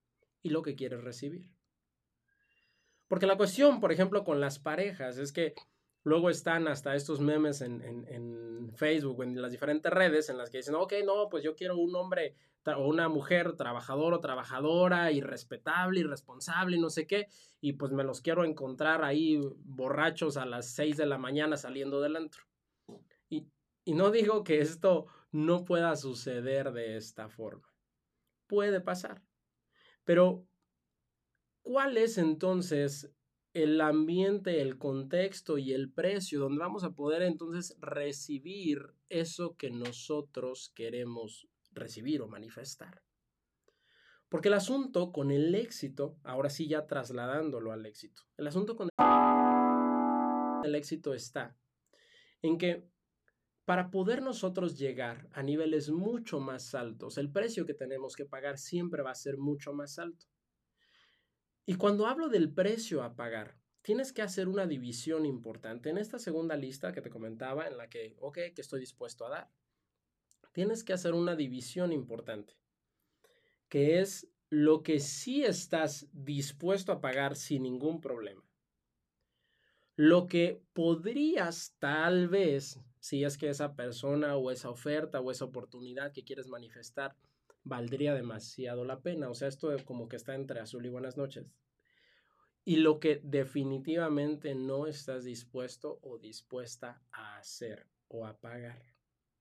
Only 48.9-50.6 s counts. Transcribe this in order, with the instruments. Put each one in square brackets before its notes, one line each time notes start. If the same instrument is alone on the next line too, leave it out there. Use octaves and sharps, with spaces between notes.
[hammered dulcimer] B3 D4 E4 G#4